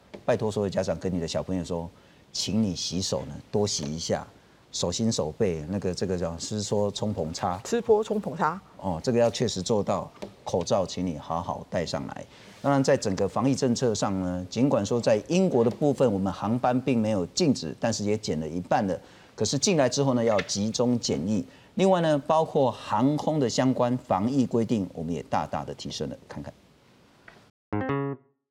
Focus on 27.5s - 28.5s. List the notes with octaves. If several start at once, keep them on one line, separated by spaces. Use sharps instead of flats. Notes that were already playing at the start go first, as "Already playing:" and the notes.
G#2
C4
C#3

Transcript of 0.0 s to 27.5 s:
拜托所有家长跟你的小朋友说，请你洗手呢，多洗一下。手心手背那个这个叫是说冲捧擦，吃播冲捧擦哦，这个要确实做到。口罩，请你好好戴上来。当然，在整个防疫政策上呢，尽管说在英国的部分，我们航班并没有禁止，但是也减了一半了。可是进来之后呢，要集中检疫。另外呢，包括航空的相关防疫规定，我们也大大的提升了。看看。